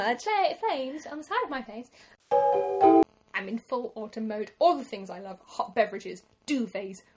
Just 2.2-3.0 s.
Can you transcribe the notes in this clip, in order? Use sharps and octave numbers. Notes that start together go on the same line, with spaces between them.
B4 C#5 G#5
G4 B4 F#5
E4 G4 A4 E5 G5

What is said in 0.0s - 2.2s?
much. Flames on the side of my face.